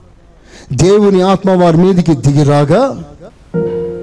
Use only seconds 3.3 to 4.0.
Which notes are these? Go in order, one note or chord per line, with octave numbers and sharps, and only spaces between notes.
F2 A#4